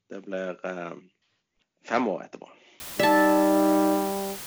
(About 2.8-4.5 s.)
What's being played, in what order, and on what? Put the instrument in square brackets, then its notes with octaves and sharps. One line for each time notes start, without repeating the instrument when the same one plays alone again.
[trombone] G3 [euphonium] D#4 [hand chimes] D5 [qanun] E5 A5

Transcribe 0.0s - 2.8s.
Det blir fem år etterpå.